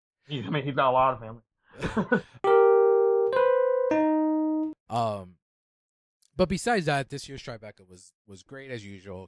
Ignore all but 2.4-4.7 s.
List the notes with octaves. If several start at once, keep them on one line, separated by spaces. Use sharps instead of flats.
G4 A#4
B4 C5
D#4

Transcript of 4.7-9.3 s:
um, but besides that, this year's Tribeca was was great as usual.